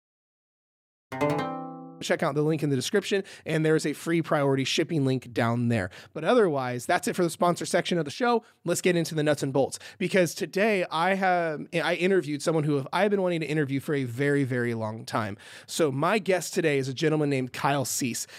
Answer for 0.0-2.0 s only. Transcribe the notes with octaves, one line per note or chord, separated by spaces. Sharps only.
C3
D3
E3
C4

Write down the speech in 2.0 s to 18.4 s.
check out the link in the description. And there's a free priority shipping link down there. But otherwise, that's it for the sponsor section of the show. Let's get into the nuts and bolts because today I have I interviewed someone who I've been wanting to interview for a very, very long time. So my guest today is a gentleman named Kyle Cease.